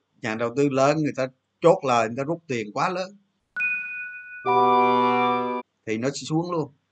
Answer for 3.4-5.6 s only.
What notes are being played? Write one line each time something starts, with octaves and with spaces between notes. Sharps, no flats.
F#6 D#7
B2 G4 F#5 B5 D6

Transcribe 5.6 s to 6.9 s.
thì nó xuống luôn.